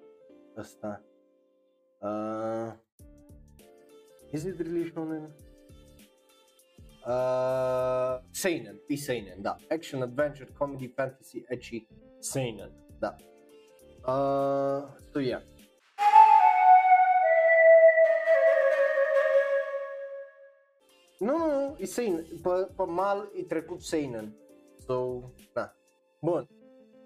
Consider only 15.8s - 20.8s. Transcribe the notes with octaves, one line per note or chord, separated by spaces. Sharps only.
G#5
A5
G#5
F#5
E5
D#5
E5
E5
C#5
C#5
D#5
C#5
D#5
C#5
D#5
C#5
D#5
C#5
D#5
C#5